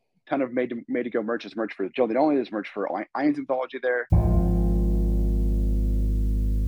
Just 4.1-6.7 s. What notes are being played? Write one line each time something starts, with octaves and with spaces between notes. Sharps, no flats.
G#1 F3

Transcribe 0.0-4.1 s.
ton of made to made to go merch. There's merch for Joe. The only there's merch for Ainz Anthology there.